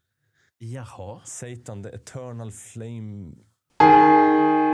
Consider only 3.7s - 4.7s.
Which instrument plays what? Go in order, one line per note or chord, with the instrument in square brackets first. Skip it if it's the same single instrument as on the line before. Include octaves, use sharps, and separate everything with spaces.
[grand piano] D#3 G#4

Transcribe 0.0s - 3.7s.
Jaha, Satan, the eternal flame